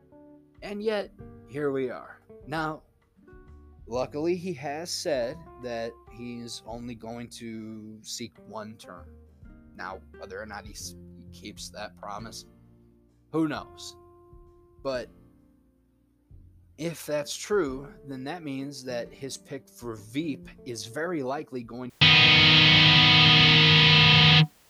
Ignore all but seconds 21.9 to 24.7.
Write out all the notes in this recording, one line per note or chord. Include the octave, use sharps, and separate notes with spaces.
D#3 B3